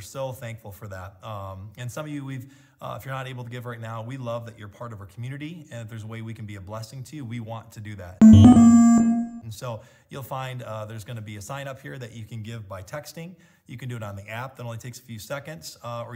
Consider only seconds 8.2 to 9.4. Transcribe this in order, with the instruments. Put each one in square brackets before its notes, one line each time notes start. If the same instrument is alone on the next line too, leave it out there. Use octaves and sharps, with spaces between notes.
[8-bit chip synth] A3
G2
B3
A#3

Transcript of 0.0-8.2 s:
so thankful for that. Um, and some of you, we've, uh, if you're not able to give right now, we love that you're part of our community. And if there's a way we can be a blessing to you, we want to do that.